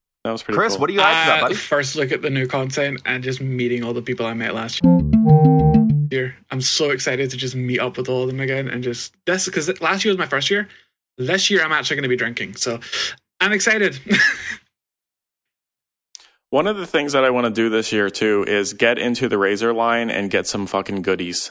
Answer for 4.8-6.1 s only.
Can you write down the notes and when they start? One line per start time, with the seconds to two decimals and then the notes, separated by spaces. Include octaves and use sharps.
4.83 F3 C4
4.99 D2
5.13 A3
5.24 D#3
5.29 D3
5.44 C4
5.59 D2
5.74 A3
5.89 D3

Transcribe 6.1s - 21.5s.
year. I'm so excited to just meet up with all of them again and just this because last year was my first year. This year I'm actually going to be drinking, so I'm excited. One of the things that I want to do this year too is get into the Razer line and get some fucking goodies.